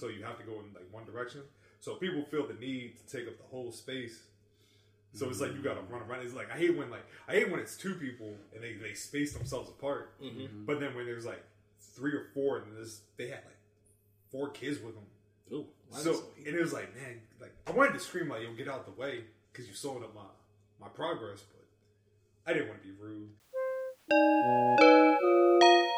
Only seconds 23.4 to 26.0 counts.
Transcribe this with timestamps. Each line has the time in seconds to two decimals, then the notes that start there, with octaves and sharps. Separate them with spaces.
23.53 C5
24.11 D#4 D5 G#5
24.43 B2
24.78 D#4 B4 C#5
25.23 F4 D#6
25.61 F5 A#5